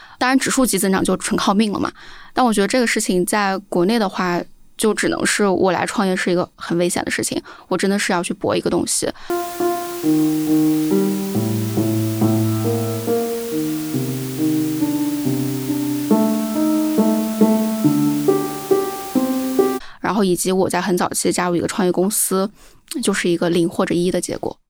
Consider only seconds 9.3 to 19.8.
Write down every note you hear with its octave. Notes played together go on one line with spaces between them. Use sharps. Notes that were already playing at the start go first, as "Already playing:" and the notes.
Already playing: F4
F4
D#3
D#3
G3
A2
A2
A2
A#3
A#3
D#3
C3
D#3
D4
C3
D4
A3
D#4
A3
A3
D3
G4
G4
C4
G4